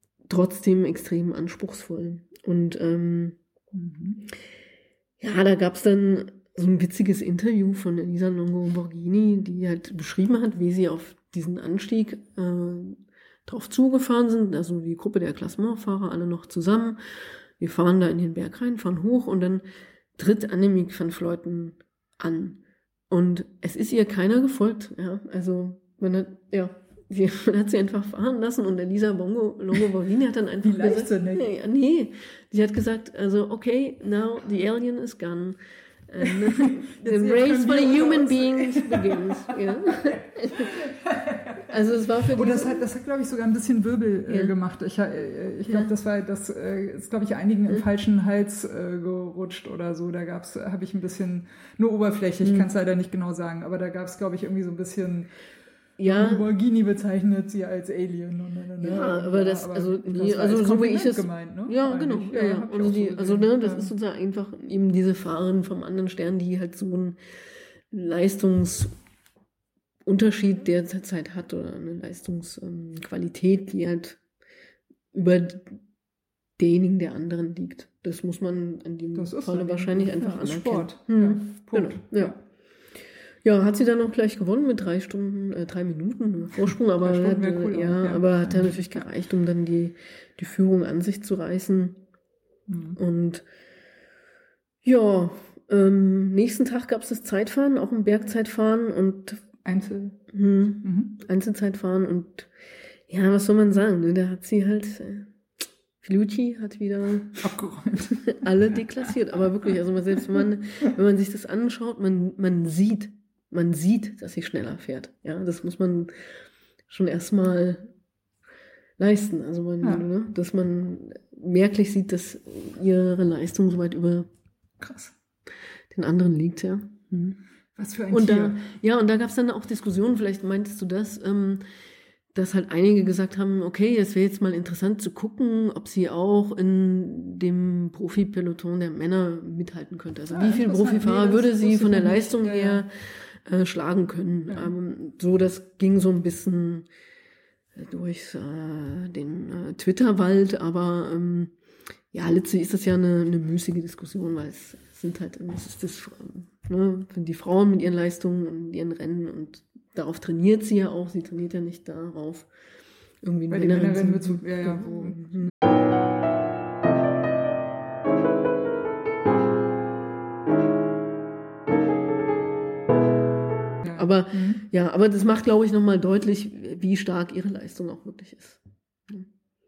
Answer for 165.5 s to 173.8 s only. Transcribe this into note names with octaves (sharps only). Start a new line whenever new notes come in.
A#2 F#3 B3 D#4 G5
F#5
E5
C3 F3 A3 D#5
D5
D#5
D5
D#3 G#3 C4 E4 C#5
B4
B4
A#4
A4
A4
A#2 G3 C4 G#4
D#3 G#3 C#4 E4
C#3 F#3 A#3 D#4 A4
G#4
A4
A4
G#4
B2 G#3 B3 E4
A4